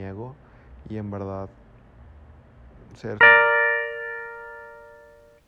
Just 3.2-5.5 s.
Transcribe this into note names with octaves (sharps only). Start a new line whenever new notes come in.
A#4 D5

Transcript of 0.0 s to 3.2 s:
ego y en verdad ser